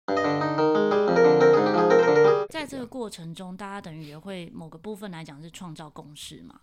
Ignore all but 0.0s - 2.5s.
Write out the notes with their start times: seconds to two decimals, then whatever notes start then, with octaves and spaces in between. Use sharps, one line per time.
0.09 G2
0.17 D#5
0.25 D3
0.41 D#4
0.58 D#3
0.75 G#3
0.91 G3 G#4
1.08 F2
1.16 A#4
1.25 D3
1.40 C4 A#4
1.54 G#2 G#4
1.66 G4
1.74 F3 G#4
1.90 C4 A#4
1.99 C5
2.03 A#4
2.08 D3
2.16 A#4
2.24 G3 G#4